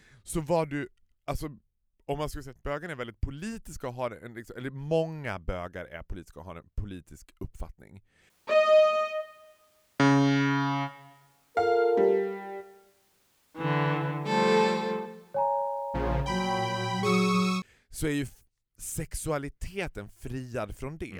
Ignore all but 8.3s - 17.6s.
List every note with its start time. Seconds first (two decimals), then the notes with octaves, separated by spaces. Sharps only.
8.49 D#5
10.00 C#3
11.57 F4 A4 A#4 F5
11.97 G3
13.57 D3 E3
14.24 F3 G3 A3 A4 C5
15.34 C#5 G#5 A#5
15.94 A#1 C#3 F3
16.26 A#2 F#3 G5 B5
17.03 F#3 G#4 C#6 D#6 E6 C#7